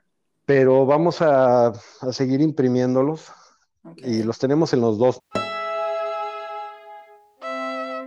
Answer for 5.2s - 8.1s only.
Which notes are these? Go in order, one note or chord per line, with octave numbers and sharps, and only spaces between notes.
G#4 E5 E6
C4 E5